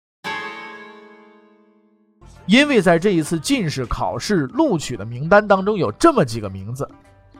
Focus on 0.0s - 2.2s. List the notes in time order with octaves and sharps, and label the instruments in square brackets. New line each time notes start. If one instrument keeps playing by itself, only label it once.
[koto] G#3 A3 E4 C5 C#5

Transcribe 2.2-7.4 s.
因为在这一次进士考试录取的名单当中有这么几个名字：